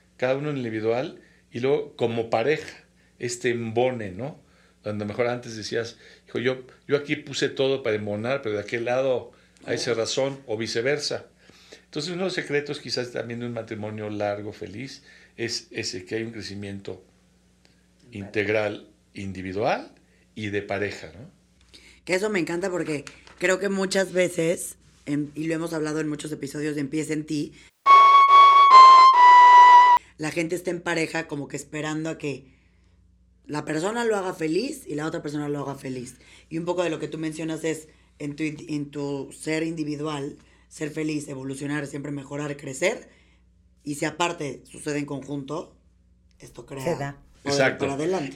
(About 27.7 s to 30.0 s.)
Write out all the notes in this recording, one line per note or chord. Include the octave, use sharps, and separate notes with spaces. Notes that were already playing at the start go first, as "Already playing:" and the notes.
C#6
C#6
C6
B5